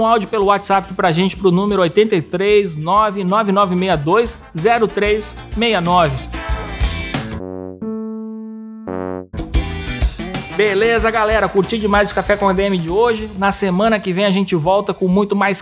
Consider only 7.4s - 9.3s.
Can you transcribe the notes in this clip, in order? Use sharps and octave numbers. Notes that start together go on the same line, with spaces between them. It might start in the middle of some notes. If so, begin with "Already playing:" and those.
Already playing: F#2
A3
F#2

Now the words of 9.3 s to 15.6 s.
Beleza, galera? Curti demais o Café com a DM de hoje. Na semana que vem a gente volta com muito mais